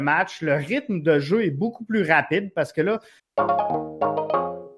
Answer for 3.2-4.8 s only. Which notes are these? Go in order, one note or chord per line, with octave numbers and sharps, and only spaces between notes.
G#2 F3 C#5 F5
C#5 F5
D#5 G#5
D#2 D#3
G#2 D#3 C#5 F5
A#4 D#5
D#5
F2 F3 G#4 C#5